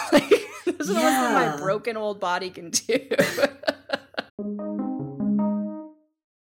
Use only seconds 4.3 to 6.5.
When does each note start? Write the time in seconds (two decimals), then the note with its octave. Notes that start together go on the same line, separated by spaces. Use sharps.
4.39 G#3
4.59 D#4
4.79 C4
4.99 C#3
5.20 G#3
5.39 D#4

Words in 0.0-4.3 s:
like, those are the ones that my broken old body can do.